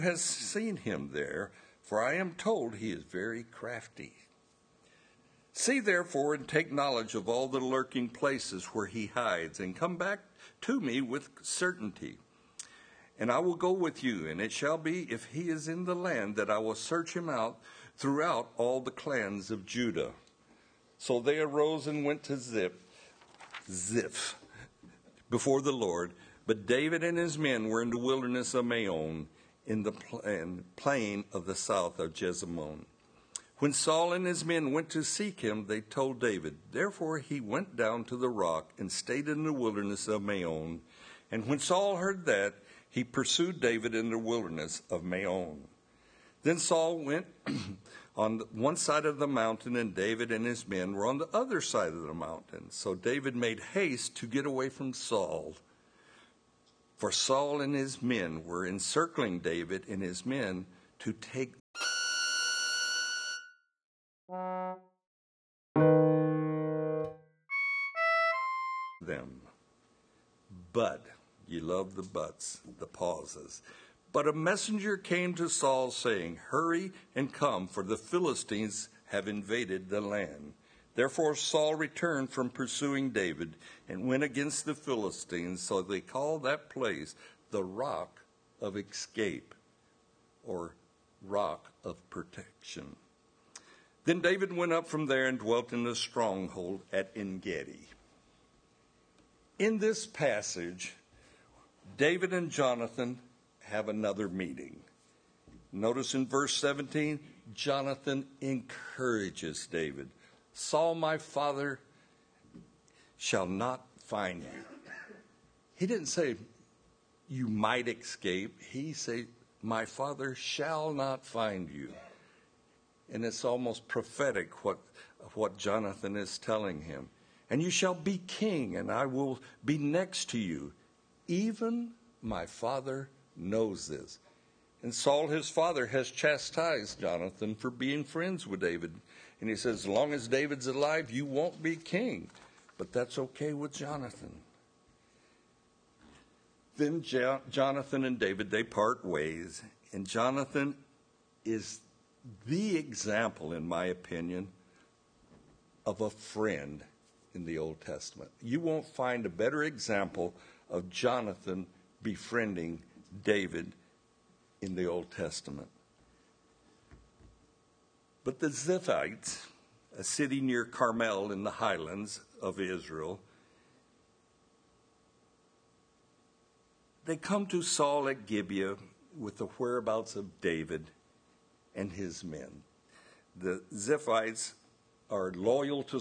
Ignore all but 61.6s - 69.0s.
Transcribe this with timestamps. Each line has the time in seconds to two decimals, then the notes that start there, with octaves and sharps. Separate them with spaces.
61.77 F6 F#6
64.30 F#3
65.76 D#3 B4
67.51 C#6
67.96 E5
68.33 C6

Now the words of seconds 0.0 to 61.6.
has seen him there, for I am told he is very crafty. See therefore and take knowledge of all the lurking places where he hides, and come back to me with certainty. And I will go with you, and it shall be, if he is in the land, that I will search him out throughout all the clans of Judah. So they arose and went to Ziph, Ziph, before the Lord. But David and his men were in the wilderness of Maon, in the plain of the south of Jeshimon. When Saul and his men went to seek him, they told David. Therefore he went down to the rock and stayed in the wilderness of Maon. And when Saul heard that, he pursued David in the wilderness of Maon. Then Saul went on one side of the mountain, and David and his men were on the other side of the mountain. So David made haste to get away from Saul. For Saul and his men were encircling David and his men to take